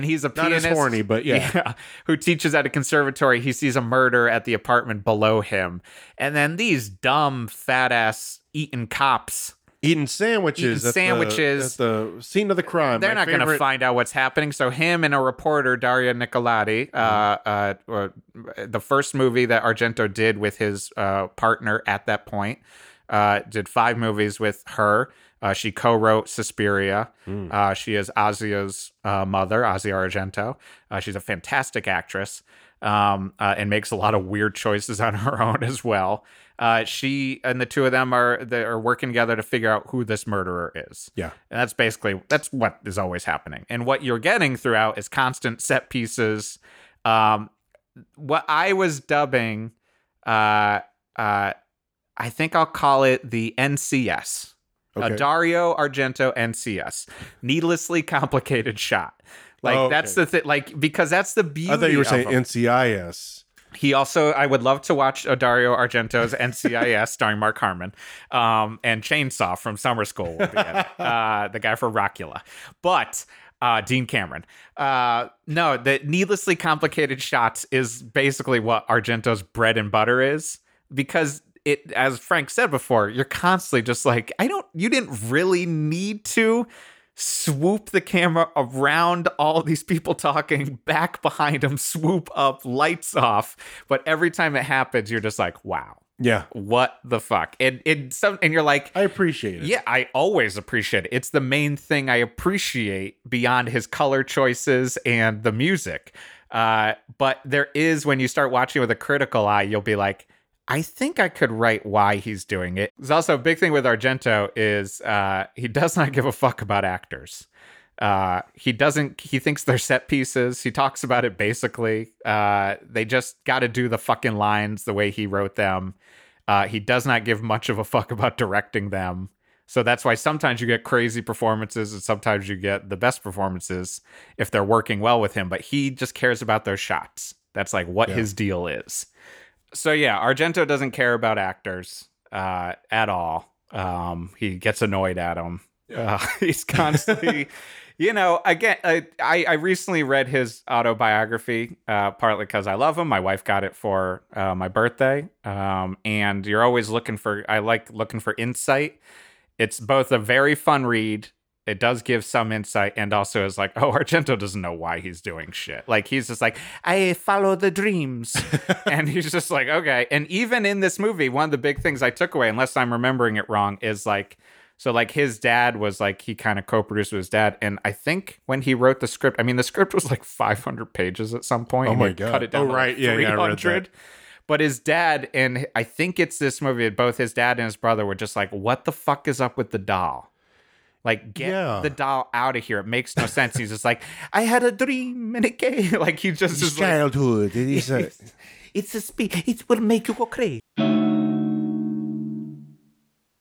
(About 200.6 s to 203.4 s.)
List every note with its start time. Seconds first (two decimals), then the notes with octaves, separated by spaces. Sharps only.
200.78 D3 A3 D#4 F#4 C#5 E5